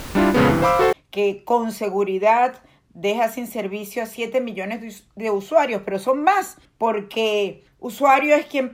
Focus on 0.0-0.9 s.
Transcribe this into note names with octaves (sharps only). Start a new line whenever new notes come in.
G3 D4 E4 F4
F2 A#2 C#3 G#3 B3
G2 C3 E3
C5 F5 B5 D6 E6
F#4 A4 C5 F#5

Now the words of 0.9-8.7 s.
que con seguridad deja sin servicio a 7 millones de usuarios, pero son más porque usuario es quien